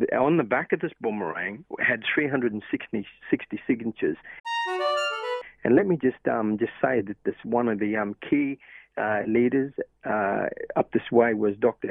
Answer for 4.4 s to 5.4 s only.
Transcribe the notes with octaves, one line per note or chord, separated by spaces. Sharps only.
A#5
F#4
D5
F6
A4
B4